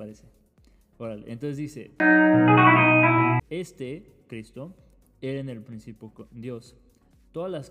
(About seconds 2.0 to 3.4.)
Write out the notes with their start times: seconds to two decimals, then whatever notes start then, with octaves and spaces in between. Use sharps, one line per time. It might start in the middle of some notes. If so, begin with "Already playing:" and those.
Already playing: F#3 D#4
2.33 B2
2.48 G#4
2.58 F#4
2.67 E4
2.76 B2 D#4
3.03 E4
3.17 B2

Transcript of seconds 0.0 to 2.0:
parece? Órale, entonces dice,